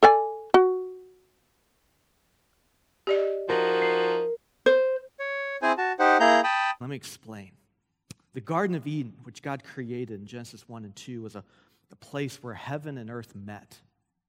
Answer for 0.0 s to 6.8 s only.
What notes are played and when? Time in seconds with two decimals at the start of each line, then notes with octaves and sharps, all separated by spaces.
0.03 A4 D5 G#5
0.54 F#4
3.07 G4 D5 D#5
3.49 F3 D#4 F#4 A#4
3.82 C7
4.66 C5
5.19 C#5
5.62 C4 E4 G#4 C5 G#5
5.78 F#4 A5
5.99 D#4 G4 C5 F#5
6.20 A#3 E4 G#4 A#5 G6
6.44 G5 A5 B5 D#6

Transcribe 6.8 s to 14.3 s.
Let me explain. The Garden of Eden, which God created in Genesis 1 and 2, was a, a place where heaven and earth met.